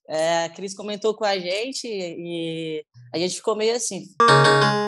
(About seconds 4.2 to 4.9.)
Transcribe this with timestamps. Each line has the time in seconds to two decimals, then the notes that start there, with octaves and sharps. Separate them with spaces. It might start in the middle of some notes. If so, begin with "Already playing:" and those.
Already playing: A#3
4.28 C#3 D#4
4.45 C#3 D#4
4.62 G#3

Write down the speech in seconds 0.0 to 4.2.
É, a Cris comentou com a gente e a gente ficou meio assim,